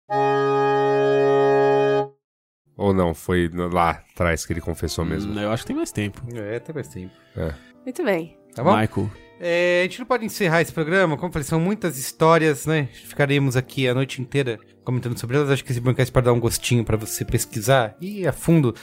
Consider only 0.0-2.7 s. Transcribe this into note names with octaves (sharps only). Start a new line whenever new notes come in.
C#3 D#5 G#5